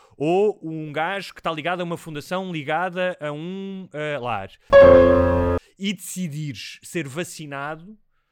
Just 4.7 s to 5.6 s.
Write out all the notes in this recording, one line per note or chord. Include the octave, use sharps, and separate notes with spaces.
C#5
F2 C5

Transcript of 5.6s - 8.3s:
e decidires ser vacinado,